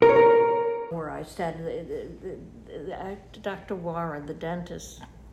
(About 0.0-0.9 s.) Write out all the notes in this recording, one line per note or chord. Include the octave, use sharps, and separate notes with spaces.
A#4
C#5
A#4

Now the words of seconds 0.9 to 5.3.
where I stand. The, the, the, Dr. Warren the dentist